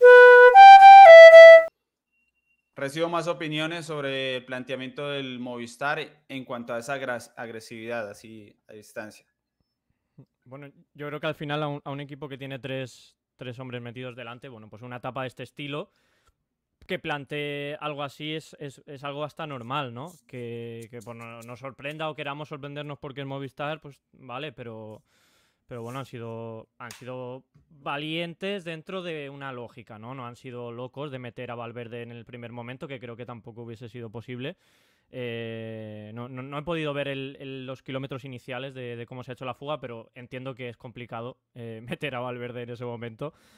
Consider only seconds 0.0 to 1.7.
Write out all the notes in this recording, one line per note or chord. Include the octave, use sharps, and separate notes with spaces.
B4
G5
G5
E5
E5